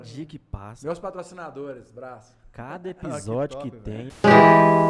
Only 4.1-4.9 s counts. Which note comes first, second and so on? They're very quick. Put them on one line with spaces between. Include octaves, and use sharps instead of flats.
G#3 G4 E3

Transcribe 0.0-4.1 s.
dia que passa, Meus patrocinadores, braço. cada episódio que, top, tem, velho.